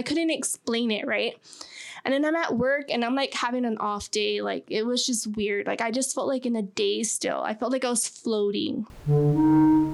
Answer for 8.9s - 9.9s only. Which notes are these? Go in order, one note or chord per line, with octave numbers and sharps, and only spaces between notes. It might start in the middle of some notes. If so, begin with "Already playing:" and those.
D3
D#4